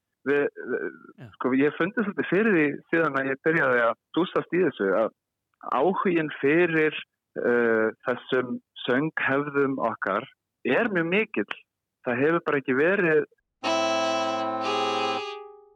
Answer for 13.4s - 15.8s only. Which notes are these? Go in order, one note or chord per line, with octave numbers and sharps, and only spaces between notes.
A2 C4 E4
G4 G#4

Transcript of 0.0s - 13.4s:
við, ja. sko ég fundið svolítið fyrir því síðan að ég byrjaði að dústast í þessu að áhugin fyrir uh, þessum sönghefðum okkar er mjög mikill. Það hefur bara ekki verið